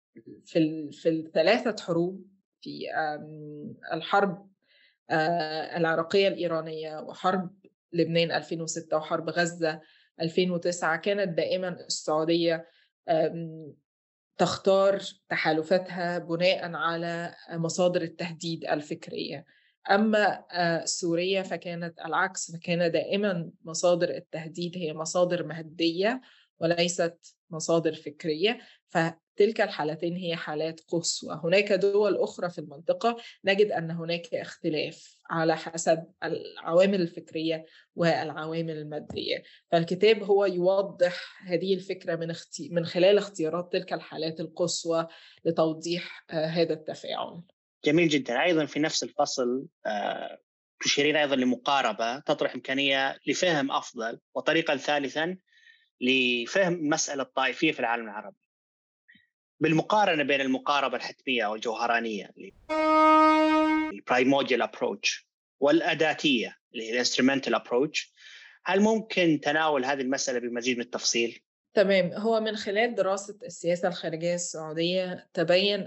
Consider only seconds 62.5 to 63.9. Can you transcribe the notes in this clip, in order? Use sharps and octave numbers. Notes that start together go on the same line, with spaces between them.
D#4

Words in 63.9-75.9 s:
ال primordial approach والأداتية اللي هي ال instrumental approach هل ممكن تناول هذه المسألة بمزيد من التفصيل؟ تمام. هو من خلال دراسة السياسة الخارجية السعودية تبين